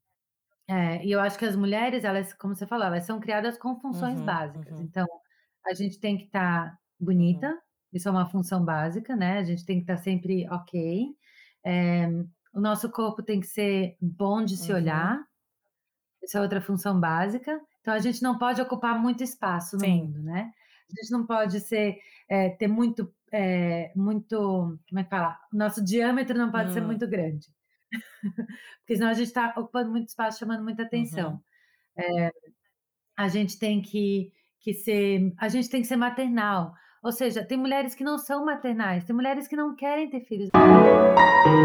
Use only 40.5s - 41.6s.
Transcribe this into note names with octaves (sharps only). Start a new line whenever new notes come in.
F#2 D#4 F#4 E5 G#5 D6
A3 B4
C#5
A#5 B5 A#6
D#3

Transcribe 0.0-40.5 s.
É, e eu acho que as mulheres, elas, como você falou, elas são criadas com funções uhum, básicas. Uhum. Então, a gente tem que estar tá bonita, uhum. isso é uma função básica, né? A gente tem que estar tá sempre ok. É, o nosso corpo tem que ser bom de se olhar, uhum. isso é outra função básica. Então, a gente não pode ocupar muito espaço no Sim. mundo, né? A gente não pode ser, é, ter muito é, muito. Como é que fala? Nosso diâmetro não pode ser hum. muito grande. Porque senão a gente está ocupando muito espaço, chamando muita atenção. Uhum. É, a gente tem que, que ser. A gente tem que ser maternal. Ou seja, tem mulheres que não são maternais, tem mulheres que não querem ter filhos,